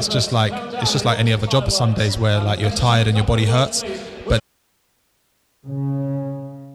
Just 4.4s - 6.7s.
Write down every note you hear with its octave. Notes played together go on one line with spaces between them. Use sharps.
C#3